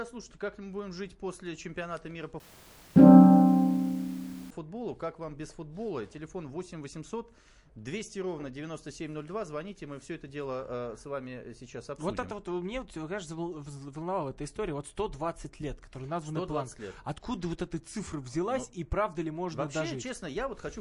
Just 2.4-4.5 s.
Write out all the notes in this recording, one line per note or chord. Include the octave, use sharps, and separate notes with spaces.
F#3 C4 D4